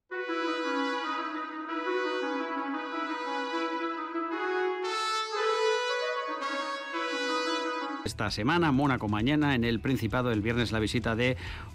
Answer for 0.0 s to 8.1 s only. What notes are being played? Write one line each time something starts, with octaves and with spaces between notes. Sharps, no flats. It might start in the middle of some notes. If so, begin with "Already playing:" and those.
F#4 B4
E4
E4
D#4
C#4
C#4
D#4
E4
D#4
D#4
E4 B4
F#4
D#4
C#4
E4
C#4
D#4 B4
E4
D#4
C#4
E4
E4
D#4
E4
F#4 G#4
A4
G#4
A4 B4
C#5
D#5
C#5
D#4
C#4 C#5
D#4
E4 B4
C#4
D#4
E4
D#4
C#4